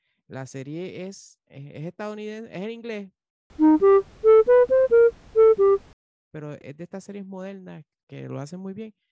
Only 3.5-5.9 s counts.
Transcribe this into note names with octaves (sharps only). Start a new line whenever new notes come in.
D#4
G4
A4
B4
C5
A#4
A4
G4